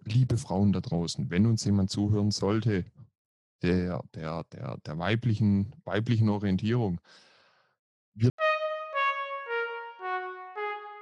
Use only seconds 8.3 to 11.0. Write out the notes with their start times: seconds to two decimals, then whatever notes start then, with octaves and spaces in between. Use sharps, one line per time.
8.40 D#5
8.95 C#5
9.48 A#4
10.02 F#4
10.56 G#4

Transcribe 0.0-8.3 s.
liebe Frauen da draußen, wenn uns jemand zuhören sollte, der, der, der, der weiblichen, weiblichen Orientierung, wir